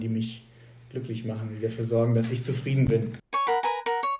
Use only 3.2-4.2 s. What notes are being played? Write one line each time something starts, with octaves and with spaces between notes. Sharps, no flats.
C#5 G#5
A#4 F#5 B5
A#4 B4 G#5 A#5
A#4 F#5
C#5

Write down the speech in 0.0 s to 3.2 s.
die mich glücklich machen, die dafür sorgen, dass ich zufrieden bin.